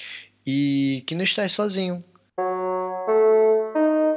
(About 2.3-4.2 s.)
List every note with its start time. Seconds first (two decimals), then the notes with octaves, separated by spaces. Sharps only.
2.38 F#3
3.08 A3
3.75 D#4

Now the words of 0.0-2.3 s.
E que não estás sozinho